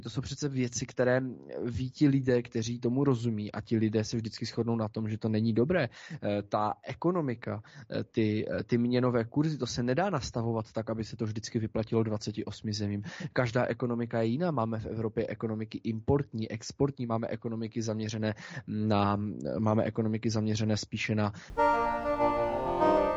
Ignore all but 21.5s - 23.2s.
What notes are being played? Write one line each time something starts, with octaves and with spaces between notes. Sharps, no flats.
D4 A#4
A#3
D4
D4
A#2 D4
A#2
C3
F3
G2 D#4
D4